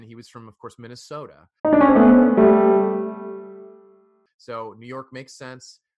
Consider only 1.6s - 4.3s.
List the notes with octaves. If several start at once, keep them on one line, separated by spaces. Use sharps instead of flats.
D#4
D4
C#4
C4
A3 B3
G3 A3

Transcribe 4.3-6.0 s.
So New York makes sense.